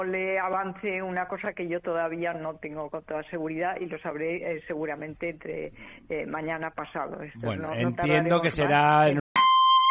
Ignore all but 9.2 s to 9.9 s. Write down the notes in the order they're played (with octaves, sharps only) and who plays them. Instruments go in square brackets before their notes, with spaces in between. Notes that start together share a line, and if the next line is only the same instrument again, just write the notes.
[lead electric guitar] C6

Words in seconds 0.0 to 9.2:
le avance una cosa que yo todavía no tengo con toda seguridad y lo sabré eh, seguramente entre eh, mañana pasado. bueno, entiendo que será en